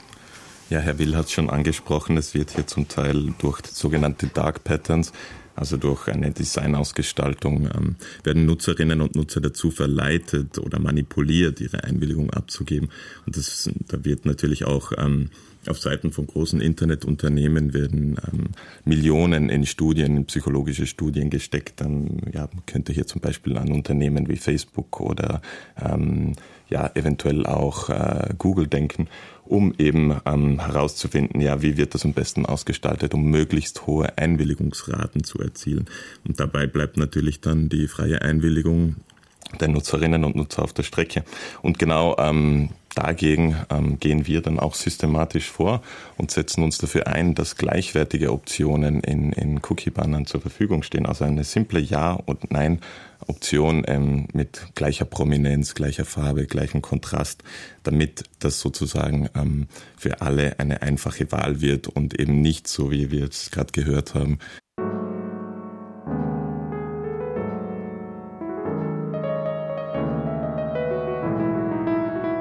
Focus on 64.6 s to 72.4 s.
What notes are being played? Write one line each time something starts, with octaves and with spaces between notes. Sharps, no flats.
G#2 F#3 A3 F#4
D#2 C#3 G#3 B3
G#4
G#4
A4
B4
G#2 F#3 A3 A4
E4
F#4
G#4
F#2 D#3 G#3 A4
A4
D#5
C#5
D#5
D#5
C#5
D#5
D#2 C#3 E3 A3 C#5
D#5
E5
D#5
D#5
B4
F#4
F#4
B1 A2 E3 G#3 E4
E4
F#4
D#4
E4
E4
F#4
E4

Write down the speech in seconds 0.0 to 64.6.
Ja, Herr Will hat es schon angesprochen, es wird hier zum Teil durch sogenannte Dark Patterns also durch eine Designausgestaltung ähm, werden Nutzerinnen und Nutzer dazu verleitet oder manipuliert, ihre Einwilligung abzugeben. Und das, da wird natürlich auch ähm, auf Seiten von großen Internetunternehmen werden ähm, Millionen in Studien, in psychologische Studien gesteckt. Dann ja, könnte hier zum Beispiel an Unternehmen wie Facebook oder ähm, ja eventuell auch äh, Google denken, um eben ähm, herauszufinden, ja, wie wird das am besten ausgestaltet, um möglichst hohe Einwilligungsraten zu erzielen. Und dabei bleibt natürlich dann die freie Einwilligung der Nutzerinnen und Nutzer auf der Strecke. Und genau ähm, Dagegen ähm, gehen wir dann auch systematisch vor und setzen uns dafür ein, dass gleichwertige Optionen in, in Cookie-Bannern zur Verfügung stehen. Also eine simple Ja- und Nein-Option ähm, mit gleicher Prominenz, gleicher Farbe, gleichem Kontrast, damit das sozusagen ähm, für alle eine einfache Wahl wird und eben nicht so, wie wir es gerade gehört haben,